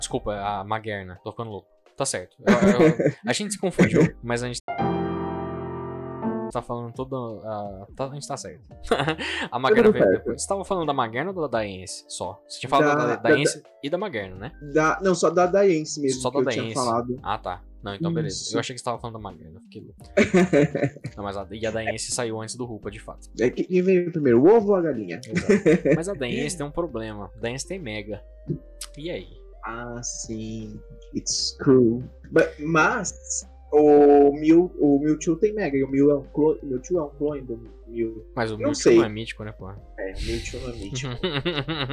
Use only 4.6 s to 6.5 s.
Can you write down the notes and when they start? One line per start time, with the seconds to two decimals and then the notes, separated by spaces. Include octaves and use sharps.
4.68 F5
4.78 F1 F2 C3 E3 G5
6.22 A#2 A3 A5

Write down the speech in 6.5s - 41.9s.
tá falando todo. Uh, tá, a gente tá certo. a Magerna veio depois. Você tava falando da Magerna ou da Daense só? Você tinha falado da, da, da da, e da Magerna, né? Da, não, só da Daense mesmo. Só da Daense. Ah, tá. Não, então beleza. Isso. Eu achei que você tava falando da Magerna, fiquei louco. não, mas a, e a Daense saiu antes do Rupa, de fato. É, quem veio primeiro, o ovo ou a galinha? Exato. Mas a Daense tem um problema. A Daense tem Mega. E aí? Ah, sim. It's true. But, mas O, Mew, o Mewtwo tem Mega, e o Mew é um clone, o Mewtwo é um clone do Mew. Mas o Mewtwo sei. não é mítico, né, pô? É, o Mewtwo não é mítico.